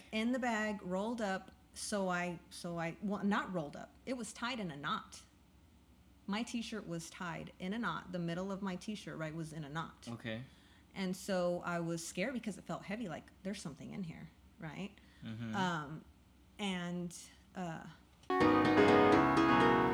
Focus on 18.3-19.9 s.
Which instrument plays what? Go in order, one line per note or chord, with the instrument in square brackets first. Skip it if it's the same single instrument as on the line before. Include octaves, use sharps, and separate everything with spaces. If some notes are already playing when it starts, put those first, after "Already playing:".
Already playing: [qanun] C#4 F#4
[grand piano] G#1 [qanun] B3 D#4
[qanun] B3 D#4
[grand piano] F#2 C#3 G#3
[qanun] B3 D#4
[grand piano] C#2 [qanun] C#4 E4
[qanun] E4 G#4
[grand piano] B2 F#3
[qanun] F#4 A#4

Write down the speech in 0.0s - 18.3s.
In the bag, rolled up. So I, so I, well, not rolled up. It was tied in a knot. My T-shirt was tied in a knot. The middle of my T-shirt, right, was in a knot. okay. And so I was scared because it felt heavy. Like there's something in here, right? mm-hmm. Um, and uh,